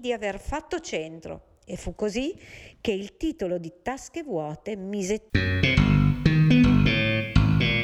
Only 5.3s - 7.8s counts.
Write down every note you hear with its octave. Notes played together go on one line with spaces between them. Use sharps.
F#2
C3
G1
D#3
B3
G1
A2
G#1
A#2